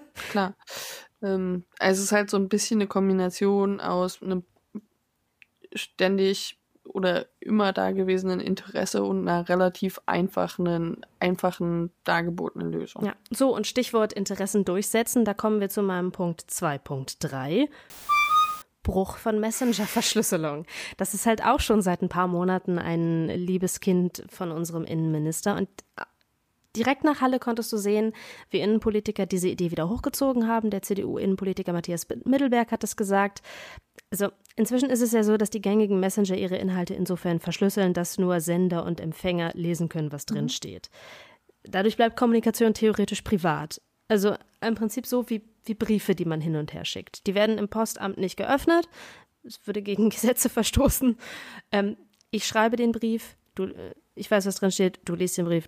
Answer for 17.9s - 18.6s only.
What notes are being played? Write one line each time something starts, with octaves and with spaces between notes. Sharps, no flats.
D6
D#6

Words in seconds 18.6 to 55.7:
Bruch von Messenger-Verschlüsselung. Das ist halt auch schon seit ein paar Monaten ein liebes Kind von unserem Innenminister und Direkt nach Halle konntest du sehen, wie Innenpolitiker diese Idee wieder hochgezogen haben. Der CDU-Innenpolitiker Matthias Mittelberg hat es gesagt. Also inzwischen ist es ja so, dass die gängigen Messenger ihre Inhalte insofern verschlüsseln, dass nur Sender und Empfänger lesen können, was drin mhm. steht. Dadurch bleibt Kommunikation theoretisch privat. Also im Prinzip so wie, wie Briefe, die man hin und her schickt. Die werden im Postamt nicht geöffnet. Es würde gegen Gesetze verstoßen. Ähm, ich schreibe den Brief, du, äh, ich weiß, was drin steht, du liest den Brief,